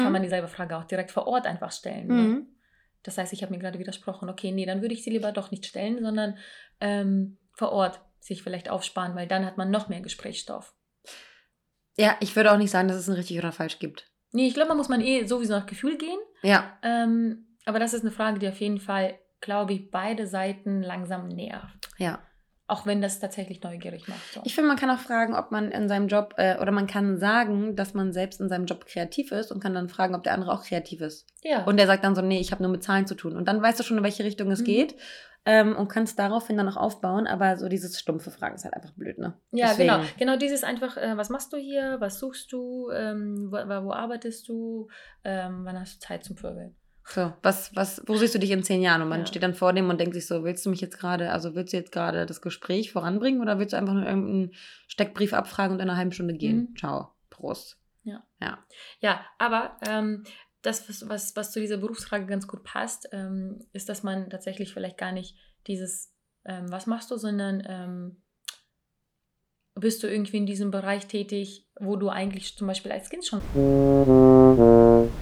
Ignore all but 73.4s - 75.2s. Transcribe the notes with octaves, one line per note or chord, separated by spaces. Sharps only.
C#3
C3
A#2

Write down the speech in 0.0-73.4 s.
kann man dieselbe Frage auch direkt vor Ort einfach stellen. Ne? Mhm. Ne? Das heißt, ich habe mir gerade widersprochen, okay, nee, dann würde ich sie lieber doch nicht stellen, sondern ähm, vor Ort sich vielleicht aufsparen, weil dann hat man noch mehr Gesprächsstoff. Ja, ich würde auch nicht sagen, dass es ein richtig oder falsch gibt. Nee, ich glaube, man muss man eh sowieso nach Gefühl gehen. Ja. Ähm, aber das ist eine Frage, die auf jeden Fall, glaube ich, beide Seiten langsam nervt. Ja. Auch wenn das tatsächlich neugierig macht. So. Ich finde, man kann auch fragen, ob man in seinem Job, äh, oder man kann sagen, dass man selbst in seinem Job kreativ ist und kann dann fragen, ob der andere auch kreativ ist. Ja. Und der sagt dann so, nee, ich habe nur mit Zahlen zu tun. Und dann weißt du schon, in welche Richtung es mhm. geht. Ähm, und kannst daraufhin dann auch aufbauen, aber so dieses stumpfe Fragen ist halt einfach blöd, ne? Ja, Deswegen. genau. Genau dieses einfach, äh, was machst du hier, was suchst du, ähm, wo, wo arbeitest du, ähm, wann hast du Zeit zum Vögeln? So, was, was, wo siehst du dich in zehn Jahren? Und man ja. steht dann vor dem und denkt sich so, willst du mich jetzt gerade, also willst du jetzt gerade das Gespräch voranbringen oder willst du einfach nur irgendeinen Steckbrief abfragen und in einer halben Stunde gehen? Mhm. Ciao. Prost. Ja. Ja. Ja, aber ähm, das, was, was, was zu dieser Berufsfrage ganz gut passt, ähm, ist, dass man tatsächlich vielleicht gar nicht dieses, ähm, was machst du, sondern ähm, bist du irgendwie in diesem Bereich tätig, wo du eigentlich zum Beispiel als Kind schon